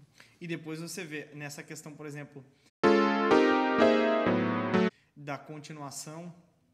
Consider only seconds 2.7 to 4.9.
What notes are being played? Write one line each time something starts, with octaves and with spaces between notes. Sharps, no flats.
G#3 C#4 F4 A4
C4 D#4 G4 A#4
A#3 D#4 G#4 C5 E5
A2 F#3 B3
F#3 A3